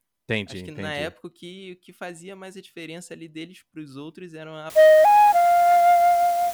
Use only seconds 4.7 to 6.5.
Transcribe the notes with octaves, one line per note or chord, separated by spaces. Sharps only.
D#5
G#5
F5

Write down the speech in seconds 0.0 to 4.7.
Entendi, Acho que entendi. na época o que, o que fazia mais a diferença ali deles pros outros era